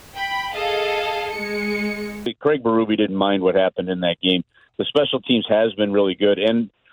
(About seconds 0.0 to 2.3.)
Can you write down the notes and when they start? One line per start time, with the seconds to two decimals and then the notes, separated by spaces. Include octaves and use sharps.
0.15 G5 B5
0.55 G#4 A4 D#5 F5
1.34 G#3 C#7